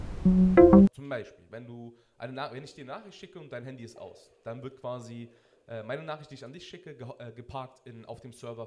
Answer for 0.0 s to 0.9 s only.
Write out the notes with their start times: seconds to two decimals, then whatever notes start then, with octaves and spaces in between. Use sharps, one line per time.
0.25 F#3
0.57 E2 E4 F4 C5
0.73 G3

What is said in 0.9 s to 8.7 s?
Zum Beispiel, wenn, du eine wenn ich dir eine Nachricht schicke und dein Handy ist aus, dann wird quasi äh, meine Nachricht, die ich an dich schicke, ge äh, geparkt in, auf dem Server